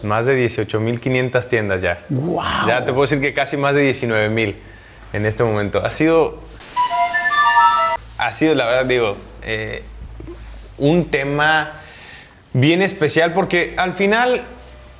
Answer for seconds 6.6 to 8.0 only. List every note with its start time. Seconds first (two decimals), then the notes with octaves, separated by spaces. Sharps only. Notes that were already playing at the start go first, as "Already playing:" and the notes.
6.76 B5
6.90 F5
7.13 A6
7.30 D6
7.45 A#5
7.59 E6
7.78 E5